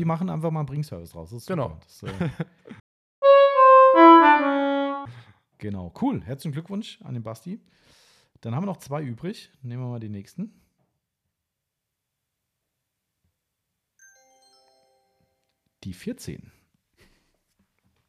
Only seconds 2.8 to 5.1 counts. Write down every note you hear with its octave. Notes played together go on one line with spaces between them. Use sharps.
C#5
C5
E4
D4
C#4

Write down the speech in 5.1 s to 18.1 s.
genau. Cool. Herzlichen Glückwunsch an den Basti. Dann haben wir noch zwei übrig. Nehmen wir mal die nächsten. Die 14.